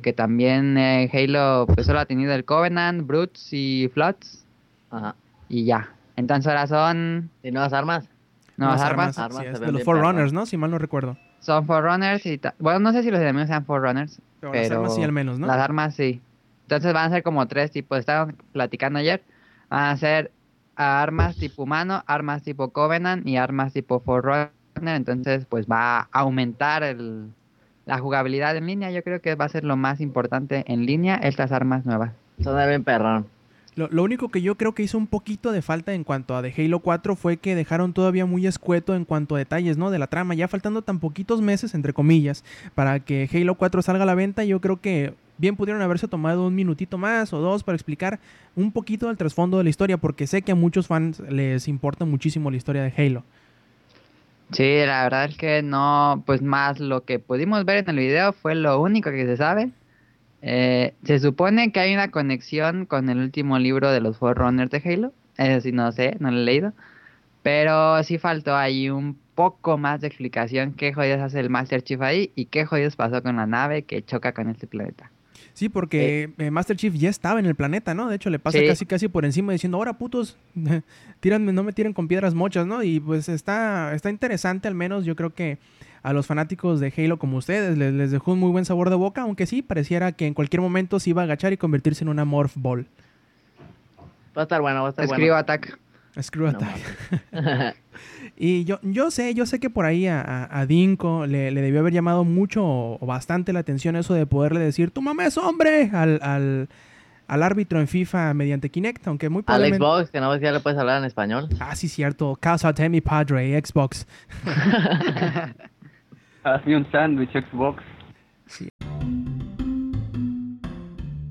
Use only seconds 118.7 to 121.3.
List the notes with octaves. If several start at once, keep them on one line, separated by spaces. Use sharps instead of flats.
D2
B2
C3
G3
C4
A2
B3
F3
D2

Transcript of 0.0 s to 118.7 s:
que también eh, Halo pues solo ha tenido el Covenant, Brutes y Floods. Ajá. Y ya. Entonces ahora son... ¿Y nuevas armas? Nuevas, armas. de los Forerunners, ¿no? Si mal no recuerdo. Son Forerunners y bueno, no sé si los enemigos sean Forerunners, pero, pero las armas sí al menos, ¿no? Las armas sí. Entonces van a ser como tres tipos, estaban platicando ayer, van a ser armas tipo humano, armas tipo Covenant y armas tipo Forerunner, entonces pues va a aumentar el, la jugabilidad en línea, yo creo que va a ser lo más importante en línea, estas armas nuevas. Son de bien perrón. Lo, único que yo creo que hizo un poquito de falta en cuanto a The Halo 4 fue que dejaron todavía muy escueto en cuanto a detalles, ¿no? De la trama, ya faltando tan poquitos meses, entre comillas, para que Halo 4 salga a la venta, yo creo que bien pudieron haberse tomado un minutito más o dos para explicar un poquito del trasfondo de la historia, porque sé que a muchos fans les importa muchísimo la historia de Halo. Sí, la verdad es que no, pues más lo que pudimos ver en el video fue lo único que se sabe. Eh, se supone que hay una conexión con el último libro de los Forerunners de Halo. Eso sí, no sé, no lo he leído. Pero sí faltó ahí un poco más de explicación qué jodidos hace el Master Chief ahí y qué jodidos pasó con la nave que choca con este planeta. Sí, porque eh, Master Chief ya estaba en el planeta, ¿no? De hecho, le pasa Sí. casi casi por encima diciendo, ahora putos, tíranme, no me tiren con piedras mochas, ¿no? Y pues está, está interesante, al menos yo creo que a los fanáticos de Halo como ustedes les, les dejó un muy buen sabor de boca, aunque sí, pareciera que en cualquier momento se iba a agachar y convertirse en una Morph Ball. Va a estar bueno, va a estar Escribo attack. Screw No attack. bueno. Y yo, yo sé, yo sé que por ahí a, a- a Dinko le, le debió haber llamado mucho o, o bastante la atención eso de poderle decir, tu mamá es hombre al, al, al árbitro en FIFA mediante Kinect, aunque muy Al probablemente... Xbox, que no ves que ya le puedes hablar en español. Ah, sí, cierto. Casa Temi Padre, Xbox. Hazme un sándwich Xbox. Sí